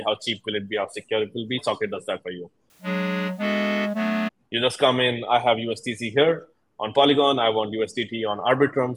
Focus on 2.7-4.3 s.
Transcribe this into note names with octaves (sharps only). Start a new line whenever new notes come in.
F#3 G#3 D4 G#4
G#3 B3 D4 F#4 A4 E5
F#3 A3 B3 D4